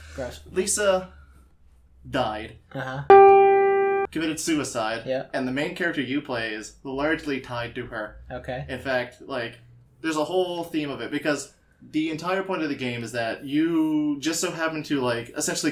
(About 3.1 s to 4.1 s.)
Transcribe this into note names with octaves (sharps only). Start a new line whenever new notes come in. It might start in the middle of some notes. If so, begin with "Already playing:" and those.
Already playing: G4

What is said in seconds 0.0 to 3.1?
Gross. Lisa died, Uh huh.